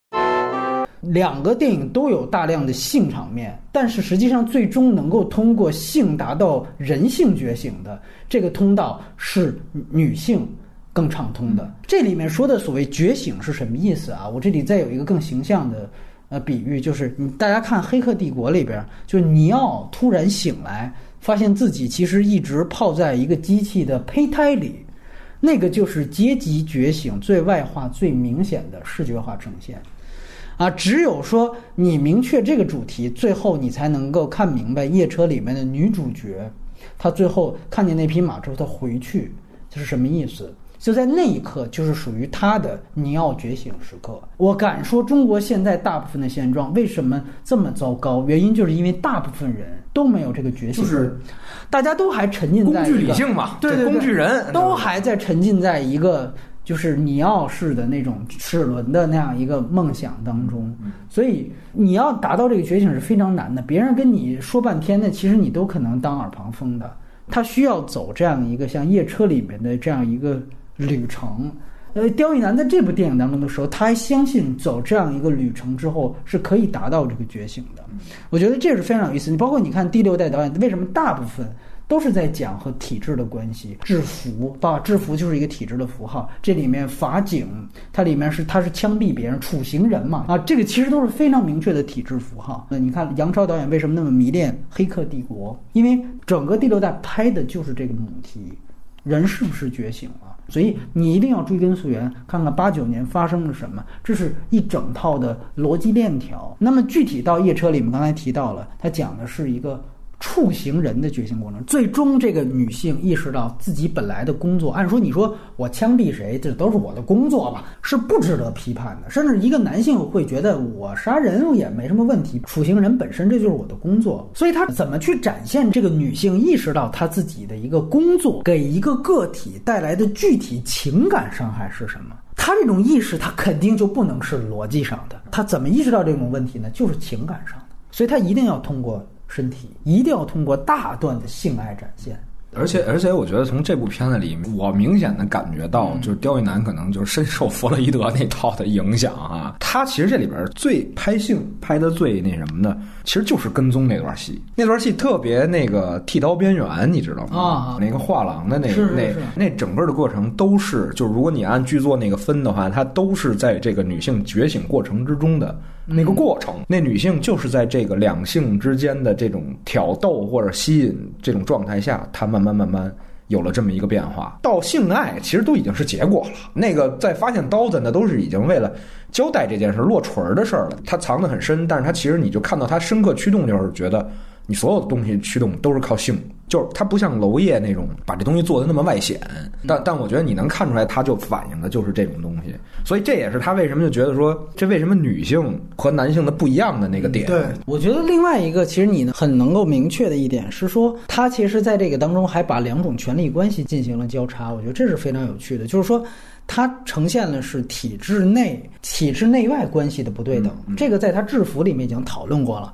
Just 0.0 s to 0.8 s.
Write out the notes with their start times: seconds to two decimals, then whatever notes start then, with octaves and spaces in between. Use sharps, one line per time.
0.13 B2 F#3 E4 A4 A5 C6
0.51 C4 G4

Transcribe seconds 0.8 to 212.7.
两个电影都有大量的性场面，但是实际上最终能够通过性达到人性觉醒的这个通道是女性更畅通的。这里面说的所谓觉醒是什么意思啊？我这里再有一个更形象的呃比喻，就是你大家看《黑客帝国》里边，就是尼奥突然醒来，发现自己其实一直泡在一个机器的胚胎里，那个就是阶级觉醒最外化、最明显的视觉化呈现。啊，只有说你明确这个主题，最后你才能够看明白夜车里面的女主角，她最后看见那匹马之后，她回去这是什么意思？就在那一刻，就是属于她的尼奥觉醒时刻。我敢说，中国现在大部分的现状为什么这么糟糕？原因就是因为大部分人都没有这个觉醒，就是大家都还沉浸在工具理性嘛，对对对，工具人都还在沉浸在一个。就是尼奥式的那种齿轮的那样一个梦想当中。所以你要达到这个觉醒是非常难的，别人跟你说半天呢，其实你都可能当耳旁风的。他需要走这样一个像夜车里面的这样一个旅程。呃，刁亦男在这部电影当中的时候，他还相信走这样一个旅程之后是可以达到这个觉醒的。我觉得这是非常有意思。你包括你看第六代导演，为什么大部分都是在讲和体制的关系？制服，吧，制服就是一个体制的符号。这里面法警，它里面是它是枪毙别人，处刑人嘛，啊，这个其实都是非常明确的体制符号。那你看杨超导演为什么那么迷恋《黑客帝国》？因为整个第六代拍的就是这个母题。人是不是觉醒了？所以你一定要追根溯源，看看八九年发生了什么。这是一整套的逻辑链条。那么具体到夜车里面，刚才提到了，它讲的是一个。处刑人的觉醒过程，最终这个女性意识到自己本来的工作。按说你说我枪毙谁，这都是我的工作吧，是不值得批判的。甚至一个男性会觉得我杀人也没什么问题，处刑人本身这就是我的工作。所以他怎么去展现这个女性意识到她自己的一个工作给一个个体带来的具体情感伤害是什么？他这种意识，他肯定就不能是逻辑上的。他怎么意识到这种问题呢？就是情感上的。所以他一定要通过。身体一定要通过大段的性爱展现，而且而且，我觉得从这部片子里，我明显的感觉到，就是刁亦男可能就是深受弗洛伊德那套的影响啊。他其实这里边最拍性拍的最那什么的，其实就是跟踪那段戏。那段戏特别那个剃刀边缘，你知道吗？啊，那个画廊的那那那整个的过程都是，就是如果你按剧作那个分的话，它都是在这个女性觉醒过程之中的。那个过程，那女性就是在这个两性之间的这种挑逗或者吸引这种状态下，她慢慢慢慢有了这么一个变化。到性爱其实都已经是结果了。那个在发现刀子，那都是已经为了交代这件事落锤儿的事儿了。他藏得很深，但是他其实你就看到他深刻驱动，就是觉得。你所有的东西驱动都是靠性，就是它不像娄烨那种把这东西做的那么外显，但但我觉得你能看出来，它就反映的就是这种东西，所以这也是他为什么就觉得说，这为什么女性和男性的不一样的那个点。对，我觉得另外一个其实你很能够明确的一点是说，他其实在这个当中还把两种权力关系进行了交叉，我觉得这是非常有趣的，就是说。它呈现的是体制内、体制内外关系的不对等，这个在他制服里面已经讨论过了。